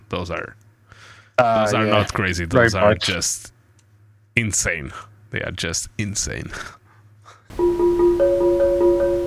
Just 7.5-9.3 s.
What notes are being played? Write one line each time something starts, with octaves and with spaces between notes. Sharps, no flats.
F4
F4
F4
C#5
F4
C#5
F4
C#5